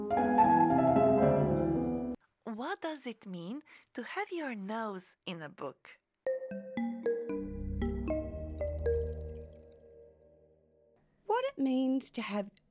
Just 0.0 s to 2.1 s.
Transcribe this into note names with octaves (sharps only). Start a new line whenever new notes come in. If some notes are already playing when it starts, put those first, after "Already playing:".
Already playing: G#3
F5
B3 G#5
A5
E3 G#5
C3 F5
E5
F5
G#3 E5
C5
D2 D5
E3
B3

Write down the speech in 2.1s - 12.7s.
What does it mean to have your nose in a book? What it means to have